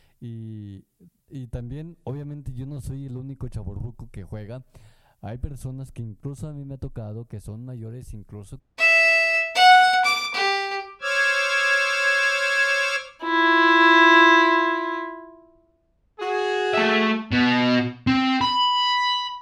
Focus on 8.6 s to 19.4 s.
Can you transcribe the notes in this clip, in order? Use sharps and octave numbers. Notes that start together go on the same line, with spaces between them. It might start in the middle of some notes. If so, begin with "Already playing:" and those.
E5
F#5
D6
G4
C5 C#5 D6 E6 F6 G#6
E4 F4
F#4 G#4
A3 E5
B2
C4
B5